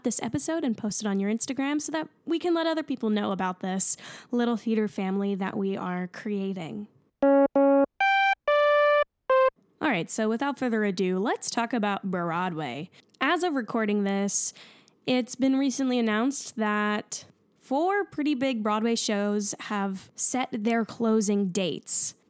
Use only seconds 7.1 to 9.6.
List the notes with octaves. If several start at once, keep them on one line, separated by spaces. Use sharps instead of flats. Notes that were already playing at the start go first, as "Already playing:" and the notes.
C#4
C#4
G5
D5
C5